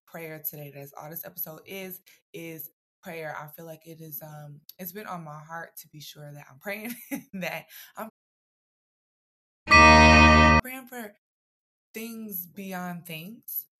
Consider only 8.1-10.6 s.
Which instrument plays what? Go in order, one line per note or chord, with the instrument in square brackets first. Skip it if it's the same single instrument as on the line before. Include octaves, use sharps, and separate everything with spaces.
[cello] D#2 D#4 [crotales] D6 B6 D#7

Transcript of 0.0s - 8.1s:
prayer today. That's all this episode is, is prayer. I feel like it is um it's been on my heart to be sure that I'm praying that I'm